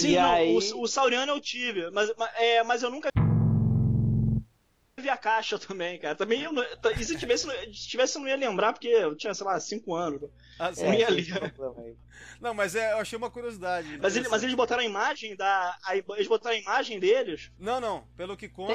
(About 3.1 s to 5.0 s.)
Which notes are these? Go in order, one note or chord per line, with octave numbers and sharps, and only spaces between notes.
F1 A2 D#3 E3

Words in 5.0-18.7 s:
vi a caixa também, cara. Também eu não, e se tivesse, se tivesse eu não ia lembrar, porque eu tinha, sei lá, 5 anos. Ah, sim. É, ler. esse problema aí. Não, mas é, eu achei uma curiosidade. Mas, ele- mas eles botaram a imagem da. a- eles botaram a imagem deles. Não, não, pelo que consta.